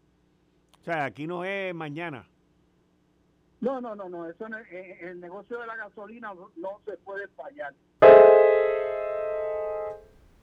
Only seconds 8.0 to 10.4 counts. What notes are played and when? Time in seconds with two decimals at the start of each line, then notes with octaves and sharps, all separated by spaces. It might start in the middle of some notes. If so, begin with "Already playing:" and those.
8.02 G#4 A4 C5 D#5 E5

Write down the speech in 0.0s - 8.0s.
O sea, aquí no es mañana. No, no, no, no, eso eh, eh, el negocio de la gasolina no, se puede fallar.